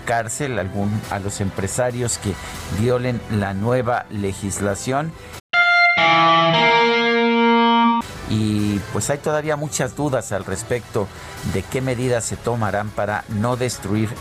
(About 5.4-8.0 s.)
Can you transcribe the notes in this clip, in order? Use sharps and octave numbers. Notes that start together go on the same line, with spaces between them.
F5
E3
A#3